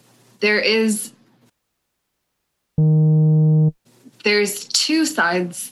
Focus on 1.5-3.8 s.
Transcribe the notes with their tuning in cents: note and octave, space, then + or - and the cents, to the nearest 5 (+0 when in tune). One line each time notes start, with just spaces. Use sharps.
D#3 -5